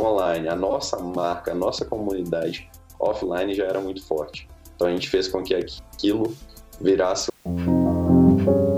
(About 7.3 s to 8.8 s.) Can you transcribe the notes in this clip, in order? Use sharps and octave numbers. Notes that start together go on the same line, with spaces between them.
F2
C3 F3 C4 D#4
F2
C3 F3 C4 D#4
G2
G3 C#4 G#4 C#5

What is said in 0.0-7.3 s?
online. A nossa marca, a nossa comunidade offline já era muito forte. Então a gente fez com que aquilo virasse